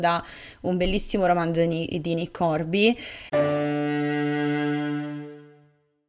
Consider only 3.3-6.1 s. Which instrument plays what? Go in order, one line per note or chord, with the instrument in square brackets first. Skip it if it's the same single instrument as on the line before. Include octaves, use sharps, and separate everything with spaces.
[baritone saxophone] D3 [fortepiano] D5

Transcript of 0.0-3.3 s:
da un bellissimo romanzo di, di Nick Corby